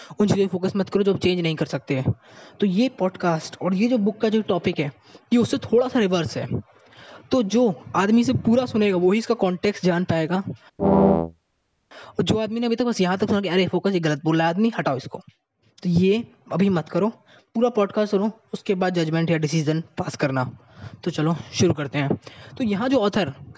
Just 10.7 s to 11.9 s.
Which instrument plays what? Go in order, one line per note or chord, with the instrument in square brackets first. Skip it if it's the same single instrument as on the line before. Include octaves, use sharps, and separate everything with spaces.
[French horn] E2 [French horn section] G2 G3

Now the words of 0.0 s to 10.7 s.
उन चीज़ों पर फोकस मत करो जो आप चेंज नहीं कर सकते. तो ये पॉडकास्ट और ये जो बुक का जो टॉपिक है, ये उससे थोड़ा सा रिवर्स है. तो जो आदमी से पूरा सुनेगा, वही इसका कॉन्टेक्स्ट जान पाएगा।